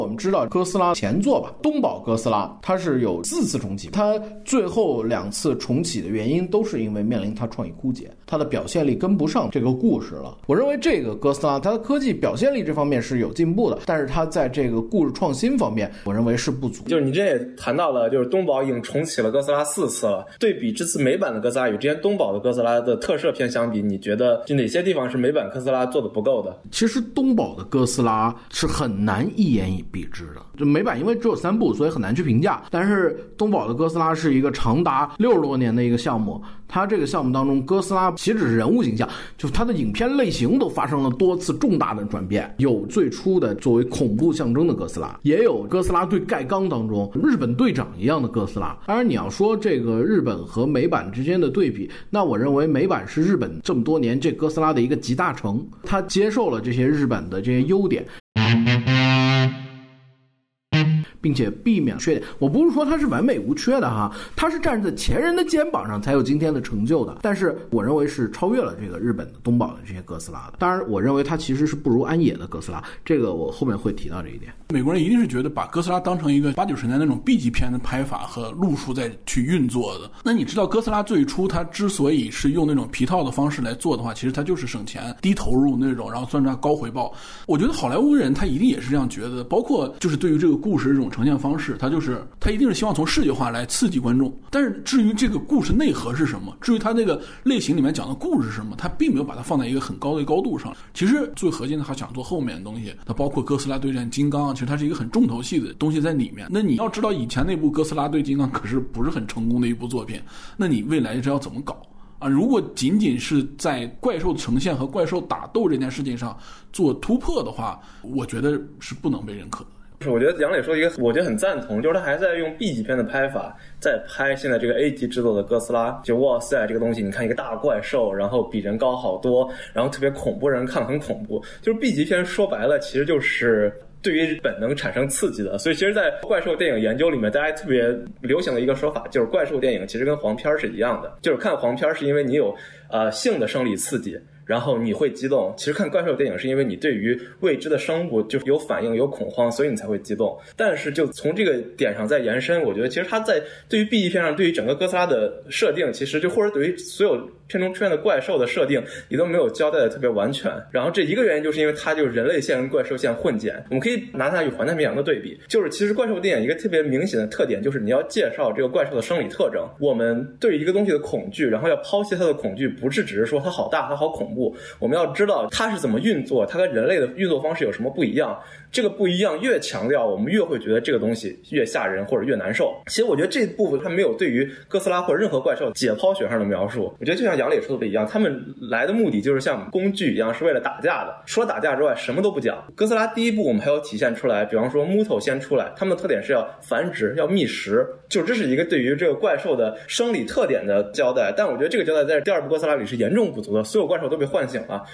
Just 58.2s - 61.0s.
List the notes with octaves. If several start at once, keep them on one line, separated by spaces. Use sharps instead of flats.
A2
A#2
B2
C3
D#3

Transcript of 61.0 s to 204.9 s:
并且避免缺点。我不是说它是完美无缺的哈，它是站在前人的肩膀上才有今天的成就的。但是我认为是超越了这个日本的东宝的这些哥斯拉的。当然，我认为它其实是不如安野的哥斯拉，这个我后面会提到这一点。美国人一定是觉得把哥斯拉当成一个八九十年代那种 B 级片的拍法和路数在去运作的。那你知道哥斯拉最初他之所以是用那种皮套的方式来做的话，其实他就是省钱、低投入那种，然后算出来高回报。我觉得好莱坞人他一定也是这样觉得，包括就是对于这个故事这种呈现方式，他就是他一定是希望从视觉化来刺激观众。但是至于这个故事内核是什么，至于他那个类型里面讲的故事是什么，他并没有把它放在一个很高的高度上。其实最核心的，他想做后面的东西，它包括哥斯拉对战金刚，其实它是一个很重头戏的东西在里面。那你要知道，以前那部哥斯拉对金刚可是不是很成功的一部作品，那你未来这要怎么搞？啊，如果仅仅是在怪兽呈现和怪兽打斗这件事情上做突破的话，我觉得是不能被认可的。是，我觉得杨磊说一个，我觉得很赞同，就是他还在用 B 级片的拍法在拍现在这个 A 级制作的哥斯拉。就哇塞，这个东西，你看一个大怪兽，然后比人高好多，然后特别恐怖，人看很恐怖。就是 B 级片说白了，其实就是。对于本能产生刺激的，所以其实，在怪兽电影研究里面，大家特别流行的一个说法，就是怪兽电影其实跟黄片是一样的，就是看黄片是因为你有呃性的生理刺激。然后你会激动，其实看怪兽电影是因为你对于未知的生物就有反应、有恐慌，所以你才会激动。但是就从这个点上再延伸，我觉得其实它在对于 B 级片上，对于整个哥斯拉的设定，其实就或者对于所有 片中出现的怪兽的设定，你都没有交代的特别完全。然后这一个原因就是因为它就是人类线跟怪兽线混剪。我们可以拿它与环太平洋的对比，就是其实怪兽电影一个特别明显的特点就是你要介绍这个怪兽的生理特征。我们对于一个东西的恐惧，然后要抛弃它的恐惧，不是只是说它好大，它好恐。不，我们要知道它是怎么运作，它跟人类的运作方式有什么不一样。这个不一样越强调，我们越会觉得这个东西越吓人或者越难受。其实我觉得这部分它没有对于哥斯拉或者任何怪兽解剖学上的描述。我觉得就像杨磊说的一样，他们来的目的就是像工具一样，是为了打架的。除了打架之外，什么都不讲。哥斯拉第一部我们还有体现出来，比方说木头先出来，他们的特点是要繁殖、要觅食，就这是一个对于这个怪兽的生理特点的交代。但我觉得这个交代在第二部哥斯拉里是严重不足的，所有怪兽都被唤醒了。